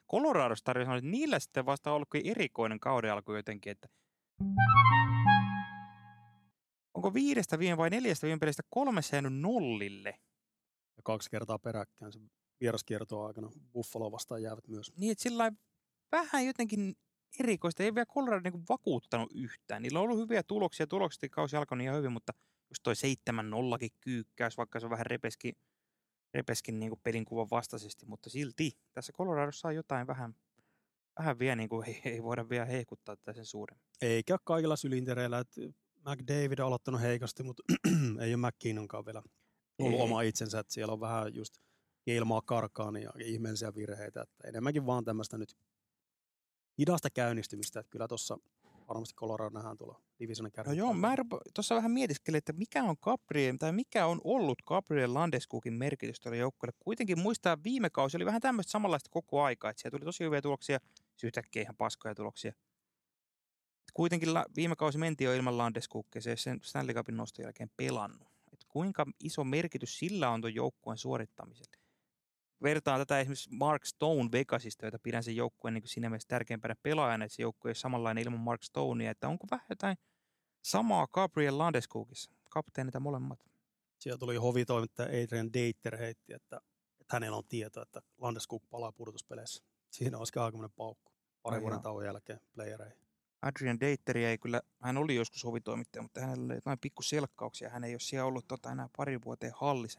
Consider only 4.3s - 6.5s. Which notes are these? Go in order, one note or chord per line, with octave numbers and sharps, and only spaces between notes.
G3
A#2 G5
E6
A#2 C#6
C6
C#4 A#5
A#2
G3 G#5